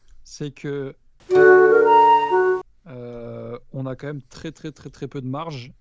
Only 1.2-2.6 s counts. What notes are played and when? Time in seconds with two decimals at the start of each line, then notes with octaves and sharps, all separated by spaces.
1.30 D3 F#4 D5
1.71 A#4
1.85 A#5
2.31 F#4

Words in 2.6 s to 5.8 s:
euh, on a quand même très, très, très, très peu de marge.